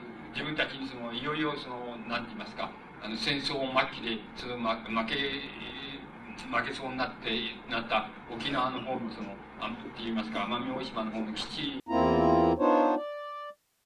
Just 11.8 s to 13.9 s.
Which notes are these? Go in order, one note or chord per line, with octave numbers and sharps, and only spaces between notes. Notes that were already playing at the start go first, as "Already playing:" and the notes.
E2 A#3 C4 E4 F4 A#5
B3 D4 D#4 F4 C5 C#5
D5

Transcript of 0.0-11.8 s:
自分たちにその、いよいよその、なんて言いますか、あの戦争末期で、その、ま、負け、負けそうになって、なった沖縄の方のその、あって言いますか、奄美大島の方の基地